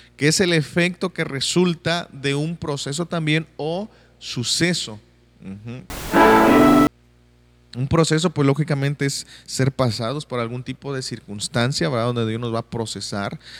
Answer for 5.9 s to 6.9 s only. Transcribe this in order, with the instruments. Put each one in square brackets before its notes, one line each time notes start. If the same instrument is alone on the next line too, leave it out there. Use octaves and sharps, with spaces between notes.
[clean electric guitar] F#2 A3 C#4 [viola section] E4 A4 A5
[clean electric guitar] B2 D3 [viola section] E5